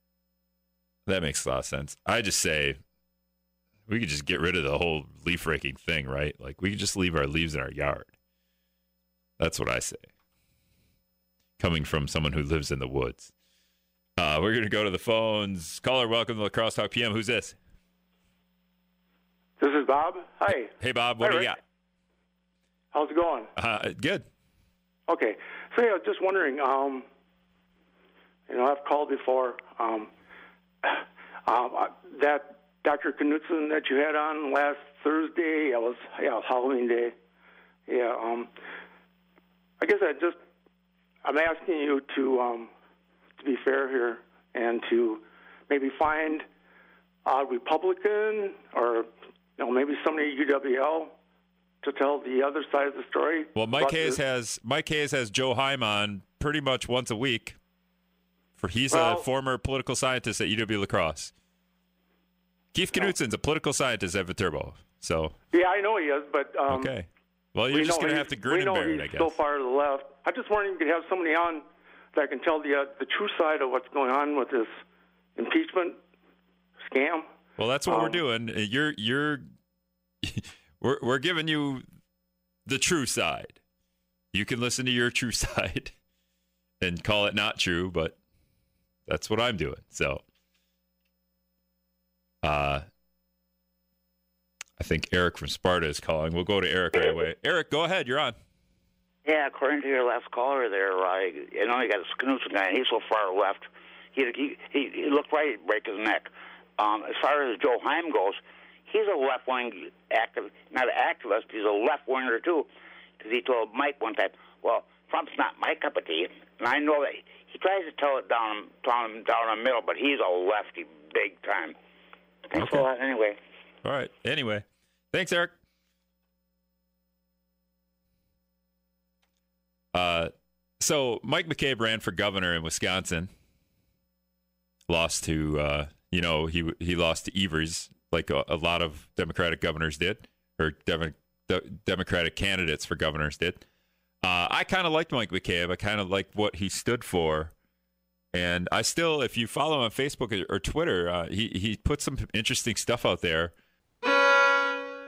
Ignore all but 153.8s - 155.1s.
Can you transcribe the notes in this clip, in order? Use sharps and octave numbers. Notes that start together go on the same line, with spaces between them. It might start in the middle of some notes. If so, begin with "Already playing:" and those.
C#4 B4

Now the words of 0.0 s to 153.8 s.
That makes a lot of sense. I just say we could just get rid of the whole leaf raking thing, right? Like we could just leave our leaves in our yard. That's what I say. Coming from someone who lives in the woods. Uh, we're going to go to the phones. Caller, welcome to La Crosse Talk PM. Who's this? This is Bob. Hi. Hey, Bob. What Hi, do you Rick. got? How's it going? Uh, good. Okay. So yeah, I was just wondering. Um, you know, I've called before. Um, um, that Dr. Knutson that you had on last Thursday. It was yeah, was Halloween day. Yeah. Um, I guess I just I'm asking you to um, to be fair here and to maybe find a Republican or you know maybe somebody at UWL to tell the other side of the story. Well, Mike Hayes has Mike Hayes has Joe Heim on pretty much once a week. For he's a former political scientist at UW La Crosse. Keith Knutson's a political scientist at Viterbo. So Yeah, I know he is, but um, okay. Well, you're we just going to have to grin and bear it, I guess. so far to the left. I just wondering if you could have somebody on that can tell the uh, the true side of what's going on with this impeachment scam. Well, that's what we're Um, doing. Uh, You're you're we're we're giving you the true side. You can listen to your true side and call it not true, but that's what I'm doing. So, uh, I think Eric from Sparta is calling. We'll go to Eric right away. Eric, go ahead. You're on. Yeah, according to your last caller there, I, I know you got a Knutson guy. and He's so far left. He he he, he looked right, he'd break his neck. Um, as far as Joe Heim goes, he's a left wing active, not an activist. He's a left winger too, because he told Mike one time, "Well, Trump's not my cup of tea," and I know that he tries to tell it down, down, down the middle, but he's a lefty big time. Thanks Okay. a lot. Anyway. All right. Anyway, thanks, Eric. Uh, so Mike McCabe ran for governor in Wisconsin. Lost to, uh, you know, he he lost to Evers, like a, a lot of Democratic governors did, or Demo- de- Democratic candidates for governors did. Uh, I kind of liked Mike McCabe. I kind of liked what he stood for. And I still, if you follow him on Facebook or, or Twitter, uh, he he put some interesting stuff out there.